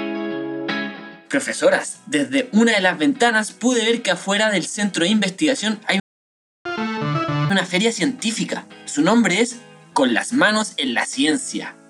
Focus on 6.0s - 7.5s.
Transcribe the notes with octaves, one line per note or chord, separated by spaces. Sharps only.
F4
A3
D3
E4
D3